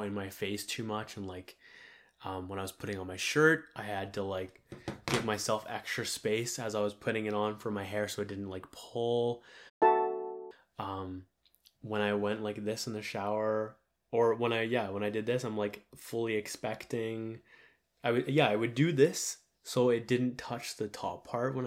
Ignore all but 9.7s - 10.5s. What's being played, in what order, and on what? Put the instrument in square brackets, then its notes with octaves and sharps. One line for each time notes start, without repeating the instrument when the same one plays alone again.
[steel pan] F#4 A4 E5 A5